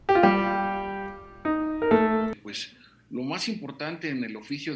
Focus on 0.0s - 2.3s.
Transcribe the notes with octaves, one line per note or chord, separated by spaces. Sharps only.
G4
F4
G3 G4
D#4
A#4
A3 A4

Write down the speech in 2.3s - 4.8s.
pues lo más importante en el oficio